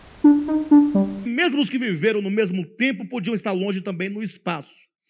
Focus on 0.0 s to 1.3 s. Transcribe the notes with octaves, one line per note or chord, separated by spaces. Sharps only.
D4
D#4
D4
G3